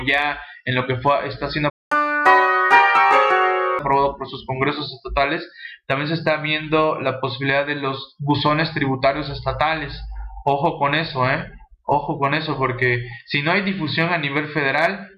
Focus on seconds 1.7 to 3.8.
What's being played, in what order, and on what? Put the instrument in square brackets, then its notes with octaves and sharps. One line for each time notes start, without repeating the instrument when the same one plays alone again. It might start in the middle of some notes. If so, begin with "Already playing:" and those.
[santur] D4
F#4 C#5 D#5 B5
G4 A#4 G5 A5
C#6 E6
G#4 C5 C#5 C#6
F#4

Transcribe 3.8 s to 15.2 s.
aprobado por sus congresos estatales, también se está viendo la posibilidad de los buzones tributarios estatales. Ojo con eso, ¿eh? Ojo con eso, porque si no hay difusión a nivel federal